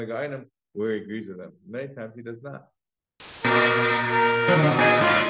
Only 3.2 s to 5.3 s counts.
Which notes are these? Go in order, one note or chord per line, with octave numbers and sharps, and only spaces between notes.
A#2 A#4
A#4
F3
D#3
D3
B2
A#2 G#4
G#2 F4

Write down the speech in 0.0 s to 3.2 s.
the Ga'onim where he agrees with them. Many times he does not.